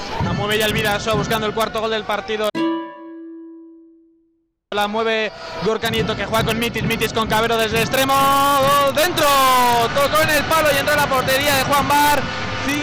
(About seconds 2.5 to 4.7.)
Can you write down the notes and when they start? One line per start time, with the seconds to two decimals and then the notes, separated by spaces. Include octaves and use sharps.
2.55 E4 C#5 D5